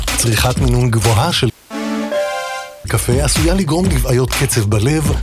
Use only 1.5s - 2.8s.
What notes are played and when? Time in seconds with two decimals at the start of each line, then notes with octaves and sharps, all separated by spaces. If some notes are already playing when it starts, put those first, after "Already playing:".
1.70 A3 C#4 D4
2.12 C5 D5 F5 G5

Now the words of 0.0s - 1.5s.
צריכת מינון גבוהה של